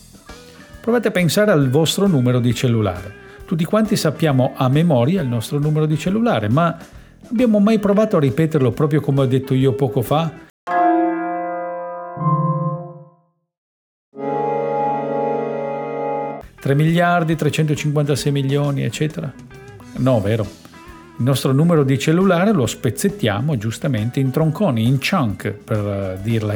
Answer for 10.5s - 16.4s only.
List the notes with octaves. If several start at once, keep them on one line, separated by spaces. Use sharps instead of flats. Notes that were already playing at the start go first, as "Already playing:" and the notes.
F3 E4
D3 E3 C6
D3 A3 A#3 C#4 G#4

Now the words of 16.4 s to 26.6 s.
3 miliardi, 356 milioni, eccetera? No, vero. Il nostro numero di cellulare lo spezzettiamo giustamente in tronconi, in chunk, per eh, dirla